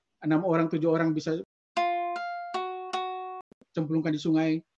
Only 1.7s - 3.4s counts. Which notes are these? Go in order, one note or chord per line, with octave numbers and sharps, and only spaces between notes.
F4
F5
F#4
F#4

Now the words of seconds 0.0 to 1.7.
enam orang tujuh orang bisa